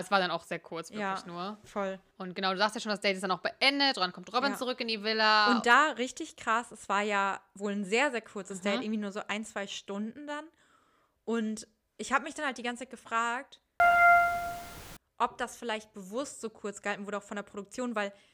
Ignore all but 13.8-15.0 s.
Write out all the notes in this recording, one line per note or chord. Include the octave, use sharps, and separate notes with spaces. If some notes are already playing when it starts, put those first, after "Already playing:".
Already playing: F5